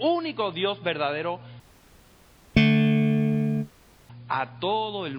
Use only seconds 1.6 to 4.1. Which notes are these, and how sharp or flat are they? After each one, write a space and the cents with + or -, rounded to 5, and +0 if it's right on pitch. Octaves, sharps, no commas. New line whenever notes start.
D3 +0 A3 +0